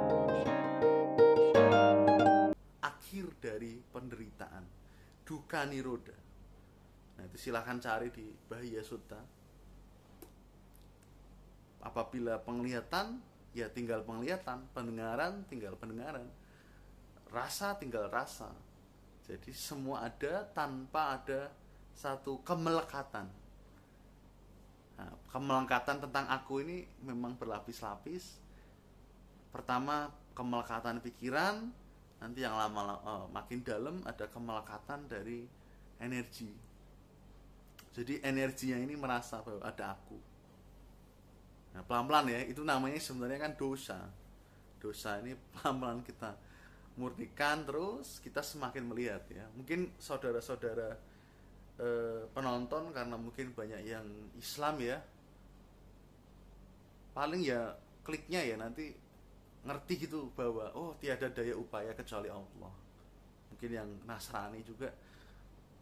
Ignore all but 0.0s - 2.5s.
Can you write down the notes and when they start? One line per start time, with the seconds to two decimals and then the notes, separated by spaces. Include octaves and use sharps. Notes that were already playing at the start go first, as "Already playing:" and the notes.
Already playing: D#2 C#3 G#3 C4 D#4
0.10 A#4
0.28 C5
0.45 C#3 G3 C4 D#4 C#5
0.64 C5
0.82 A#4
1.18 A#4
1.36 A#4
1.54 G#2 G3 A#3 D#4 C#5
1.72 F5
2.07 G#5
2.19 F5
2.26 G5